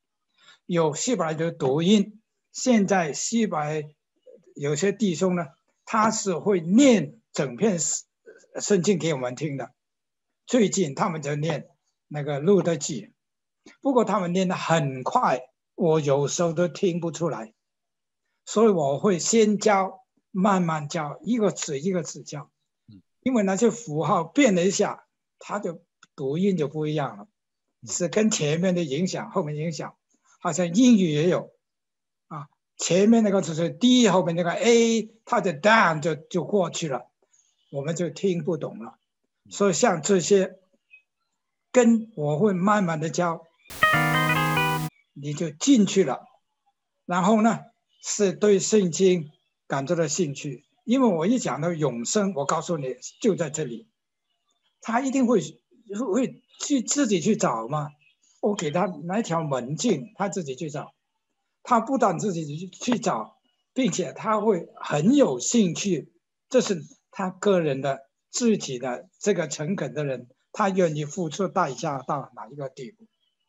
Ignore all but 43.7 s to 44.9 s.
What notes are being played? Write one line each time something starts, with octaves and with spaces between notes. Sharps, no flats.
D#5
D#3 B3 D5 F5
C5 D#5
B4
G#4 C5
G4 B4